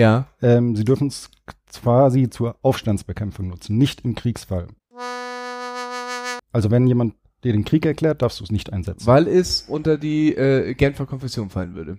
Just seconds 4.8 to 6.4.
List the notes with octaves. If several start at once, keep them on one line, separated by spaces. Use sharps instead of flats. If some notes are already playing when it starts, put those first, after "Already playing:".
B3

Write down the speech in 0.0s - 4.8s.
Ja. Ähm, sie dürfen es quasi zur Aufstandsbekämpfung nutzen, nicht im Kriegsfall.